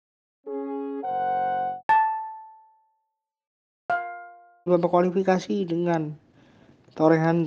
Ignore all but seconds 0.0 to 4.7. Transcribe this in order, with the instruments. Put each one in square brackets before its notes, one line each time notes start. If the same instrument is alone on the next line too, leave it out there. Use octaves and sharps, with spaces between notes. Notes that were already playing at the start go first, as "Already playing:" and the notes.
[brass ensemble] C#4 G#4
F#1 A#4 C5 F#5
[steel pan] A5
F5